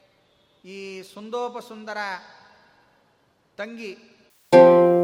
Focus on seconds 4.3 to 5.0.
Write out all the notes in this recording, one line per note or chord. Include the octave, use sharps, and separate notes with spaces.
F3 C4 G4